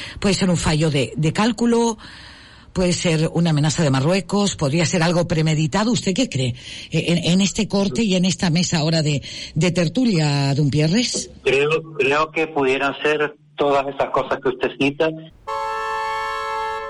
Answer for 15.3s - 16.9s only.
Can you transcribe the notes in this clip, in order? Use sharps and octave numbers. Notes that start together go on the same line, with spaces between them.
A4 C#5 A5 C6 C#6